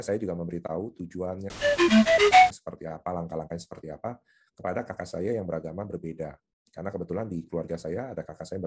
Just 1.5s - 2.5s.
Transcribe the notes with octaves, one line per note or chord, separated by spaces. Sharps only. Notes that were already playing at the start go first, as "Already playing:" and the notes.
D5
F4
A3
E5
G#4
F#5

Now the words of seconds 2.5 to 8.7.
seperti apa, langkah-langkahnya seperti apa kepada kakak saya yang beragama berbeda. Karena kebetulan di keluarga saya ada kakak saya yang